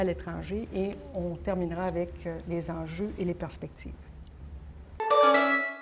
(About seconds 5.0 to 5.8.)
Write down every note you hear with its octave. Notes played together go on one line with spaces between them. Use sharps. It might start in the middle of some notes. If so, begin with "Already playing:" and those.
Already playing: A4
D5
C#4
E5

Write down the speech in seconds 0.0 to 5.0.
à l'étranger et on terminera avec euh, les enjeux et les perspectives.